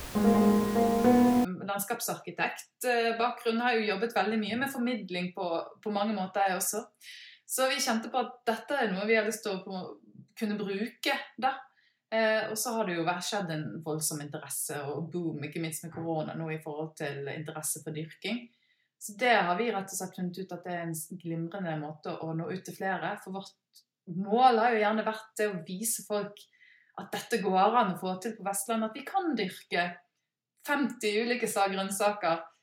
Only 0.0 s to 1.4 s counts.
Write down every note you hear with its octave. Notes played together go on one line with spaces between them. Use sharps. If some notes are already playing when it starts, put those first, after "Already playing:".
G#3
A#3
G#3
A#3
B3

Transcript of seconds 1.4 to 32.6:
landskapsarkitekt eh, har jo jobbet veldig mye med formidling på, på, mange måter, jeg også. Så vi kjente på at dette er noe vi har lyst til å kunne bruke. da. Eh, og så har det jo skjedd en voldsom interesse og boom, ikke minst med korona nå, i forhold til interesse for dyrking. Så det har vi rett og slett funnet ut at det er en glimrende måte å nå ut til flere. For vårt mål har jo gjerne vært det å vise folk at dette går an å få til på Vestlandet. At vi kan dyrke 50 ulike slag grønnsaker